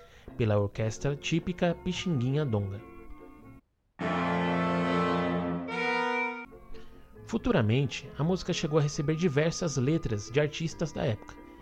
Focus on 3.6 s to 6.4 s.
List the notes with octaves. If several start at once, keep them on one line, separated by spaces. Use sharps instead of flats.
F2 A#2 A3
B3 A#4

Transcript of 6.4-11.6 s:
Futuramente, a música chegou a receber diversas letras de artistas da época,